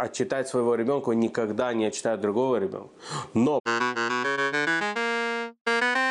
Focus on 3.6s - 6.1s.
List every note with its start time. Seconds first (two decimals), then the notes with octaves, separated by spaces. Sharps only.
3.66 A#2
3.80 B2
3.95 A#2
4.09 B2
4.24 C#3
4.37 C#3
4.53 D3
4.66 E3
4.81 G#3
4.96 A#3
5.67 A#3
5.81 B3
5.95 C4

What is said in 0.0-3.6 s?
отчитать своего ребенка, никогда не отчитает другого ребенка. Но